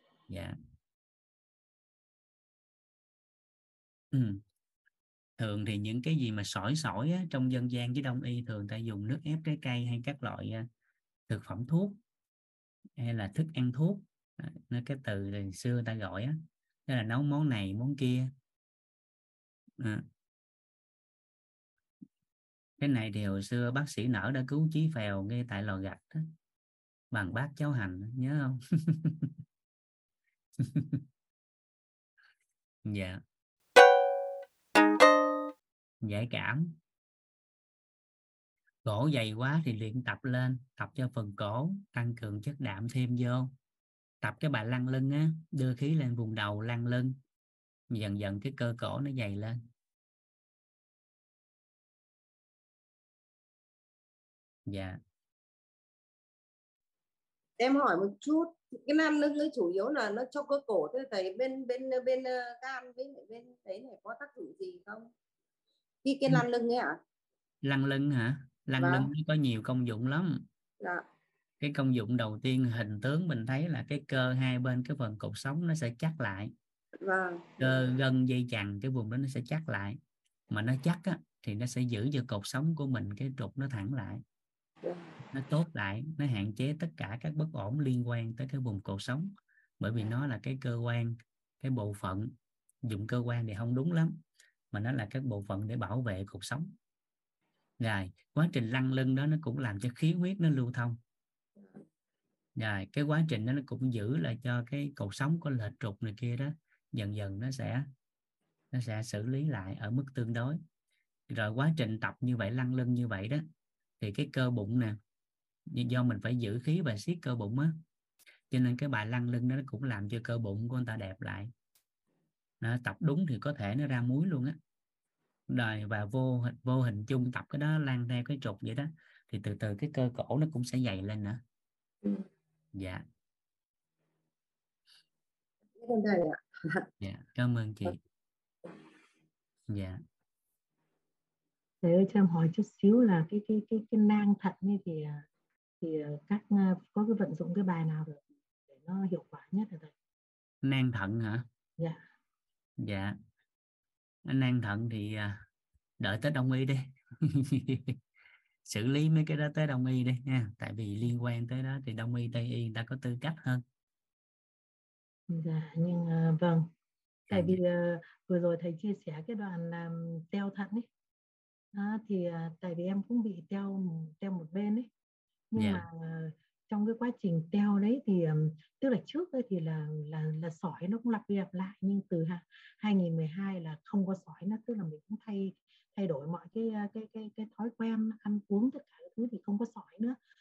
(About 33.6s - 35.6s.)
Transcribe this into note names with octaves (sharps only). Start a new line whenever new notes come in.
B4 C#5 F#5 G5
G#3 D#4
D4 C5 D#5